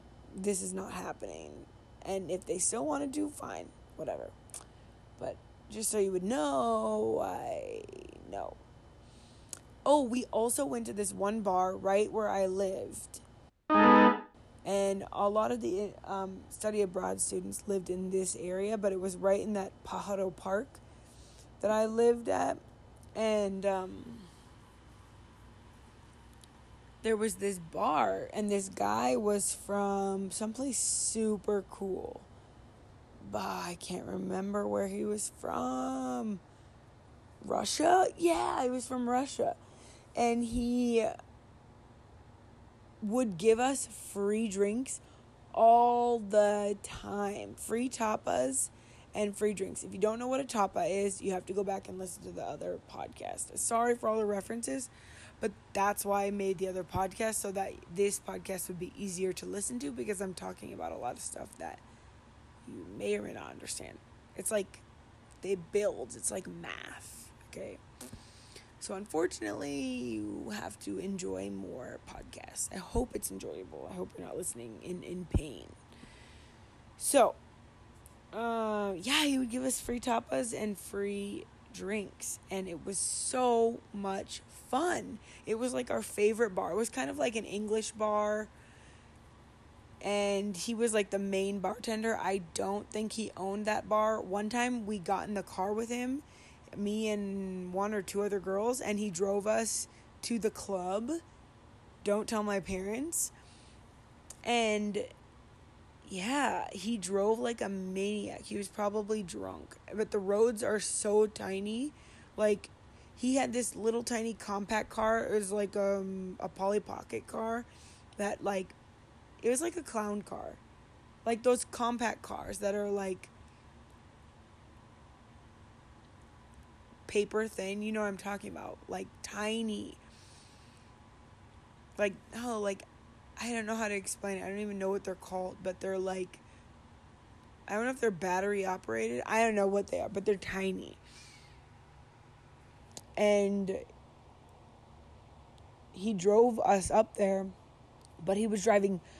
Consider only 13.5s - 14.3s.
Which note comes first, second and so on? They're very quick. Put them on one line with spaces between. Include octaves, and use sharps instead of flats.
D#4 G#3 A4 B3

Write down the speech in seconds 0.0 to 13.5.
this is not happening. And if they still want to do, fine, whatever. But just so you would know, I know. Oh, we also went to this one bar right where I lived.